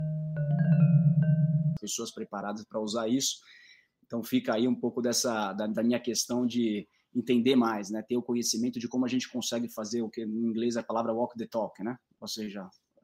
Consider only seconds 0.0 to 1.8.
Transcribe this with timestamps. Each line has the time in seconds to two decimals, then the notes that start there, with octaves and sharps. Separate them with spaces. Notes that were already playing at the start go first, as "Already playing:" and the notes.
Already playing: D#3
0.37 D3
0.51 F3
0.59 E3
0.65 D#3
0.72 D3
0.80 C#3
1.22 D#3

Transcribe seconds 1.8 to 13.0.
pessoas preparadas para usar isso. Então, fica aí um pouco dessa, da, da minha questão de entender mais, né? Ter o conhecimento de como a gente consegue fazer o que em inglês é a palavra walk the talk, né? Ou seja,